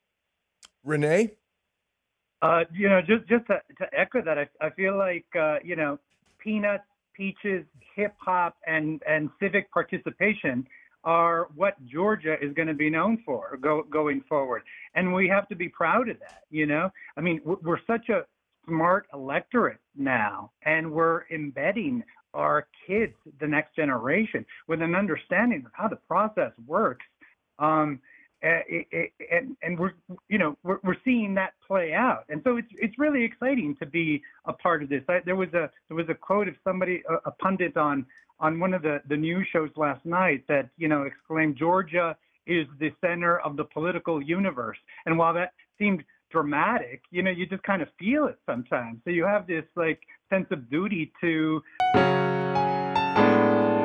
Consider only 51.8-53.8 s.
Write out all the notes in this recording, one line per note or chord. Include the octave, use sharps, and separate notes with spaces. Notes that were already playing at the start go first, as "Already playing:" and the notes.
Already playing: F#5
C#3 F#3 C#4
G#5
A5
A2 G#3 B3 D4 A5